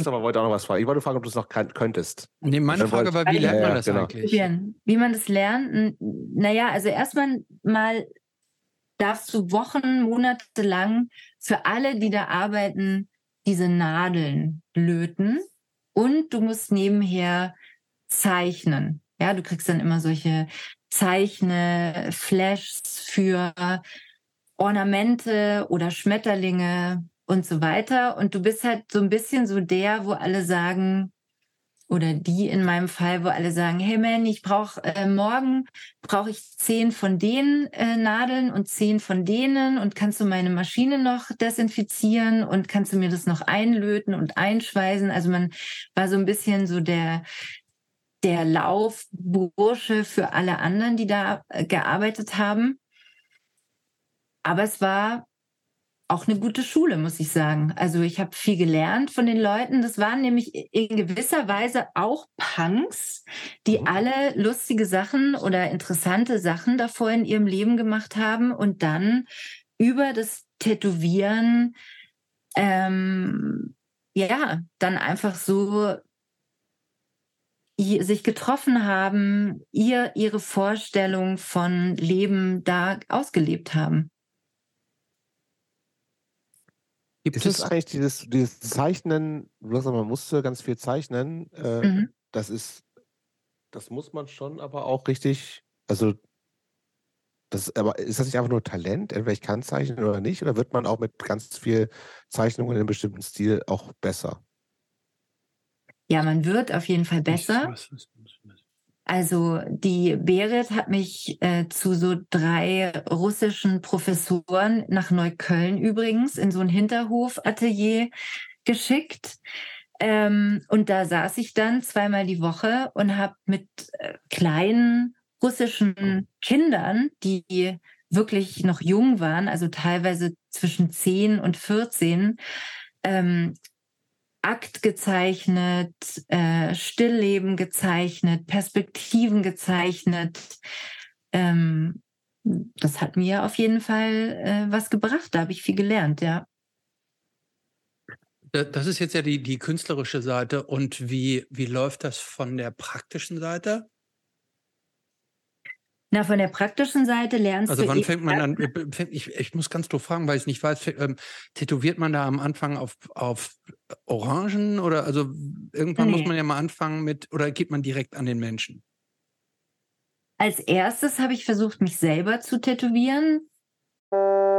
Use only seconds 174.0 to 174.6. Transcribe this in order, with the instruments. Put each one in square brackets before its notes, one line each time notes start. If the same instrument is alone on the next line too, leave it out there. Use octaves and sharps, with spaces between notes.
[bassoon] G3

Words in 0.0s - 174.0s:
Das aber wollte auch noch was fragen. Ich wollte fragen, ob du es noch könntest. Nee, meine Frage war, wie lernt man das genau. eigentlich? Wie man das lernt? Naja, also erstmal mal darfst du Wochen, Monate lang für alle, die da arbeiten, diese Nadeln löten. Und du musst nebenher zeichnen. Ja, du kriegst dann immer solche Zeichne, Flashs für Ornamente oder Schmetterlinge und so weiter. Und du bist halt so ein bisschen so der, wo alle sagen, oder die in meinem Fall, wo alle sagen, hey man, ich brauche äh, morgen brauche ich zehn von den äh, Nadeln und zehn von denen und kannst du meine Maschine noch desinfizieren und kannst du mir das noch einlöten und einschweißen. Also man war so ein bisschen so der der Laufbursche für alle anderen, die da äh, gearbeitet haben. Aber es war auch eine gute Schule, muss ich sagen. Also ich habe viel gelernt von den Leuten. Das waren nämlich in gewisser Weise auch Punks, die oh. alle lustige Sachen oder interessante Sachen davor in ihrem Leben gemacht haben und dann über das Tätowieren ähm, ja dann einfach so sich getroffen haben, ihr ihre Vorstellung von Leben da ausgelebt haben. Gibt ist es eigentlich dieses, dieses Zeichnen, du sagst, man musste ganz viel zeichnen, äh, mhm. das ist, das muss man schon aber auch richtig, also das, aber ist das nicht einfach nur Talent, entweder ich kann zeichnen oder nicht, oder wird man auch mit ganz viel Zeichnungen in einem bestimmten Stil auch besser? Ja, man wird auf jeden Fall besser. Also die Berit hat mich äh, zu so drei russischen Professoren nach Neukölln übrigens in so ein Hinterhof-Atelier geschickt. Ähm, und da saß ich dann zweimal die Woche und habe mit äh, kleinen russischen Kindern, die wirklich noch jung waren, also teilweise zwischen 10 und 14, ähm, Akt gezeichnet, äh, Stillleben gezeichnet, Perspektiven gezeichnet. Ähm, das hat mir auf jeden Fall äh, was gebracht. Da habe ich viel gelernt, ja. Das ist jetzt ja die, die künstlerische Seite. Und wie, wie läuft das von der praktischen Seite? Na, von der praktischen Seite lernst also du. Also wann fängt man an? Ich, ich muss ganz doof fragen, weil ich nicht weiß, ähm, tätowiert man da am Anfang auf, auf Orangen oder also irgendwann nee. muss man ja mal anfangen mit, oder geht man direkt an den Menschen? Als erstes habe ich versucht, mich selber zu tätowieren.